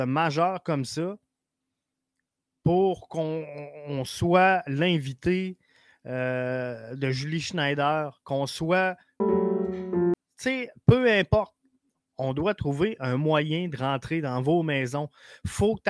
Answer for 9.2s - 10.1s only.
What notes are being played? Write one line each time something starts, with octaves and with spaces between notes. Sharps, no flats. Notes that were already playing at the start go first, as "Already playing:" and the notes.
Already playing: G3 A3
F#3
F3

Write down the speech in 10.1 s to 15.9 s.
tu sais, peu importe, on doit trouver un moyen de rentrer dans vos maisons. faut que tu